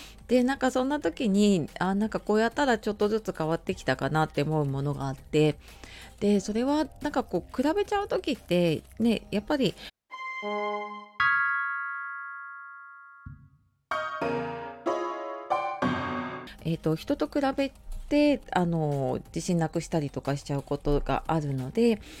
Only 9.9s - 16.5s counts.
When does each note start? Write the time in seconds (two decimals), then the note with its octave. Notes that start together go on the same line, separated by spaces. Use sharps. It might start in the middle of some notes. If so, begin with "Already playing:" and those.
10.12 C6
10.43 G#3
11.20 C#6 D#6 F6 G#6 B6
13.91 D#5 C#6 D#6 F6 G6 C#7
14.21 E2 C#3 C#4 A#4 D#7
14.86 E4 F4 G#4 C#5 D#5 B5
15.50 D5 F#5 G5 C6
15.82 G1 F2 B2 F#3 C#6 G6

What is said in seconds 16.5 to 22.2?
えー、と人と比べてあの自信なくしたりとかしちゃうことがあるので